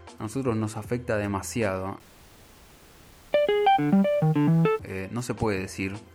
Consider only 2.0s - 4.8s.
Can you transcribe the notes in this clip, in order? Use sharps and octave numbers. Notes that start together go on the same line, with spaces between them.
D5
G#4
G5
D3
G3
D5
D#3
D3
E3
A4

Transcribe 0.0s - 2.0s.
a nosotros nos afecta demasiado.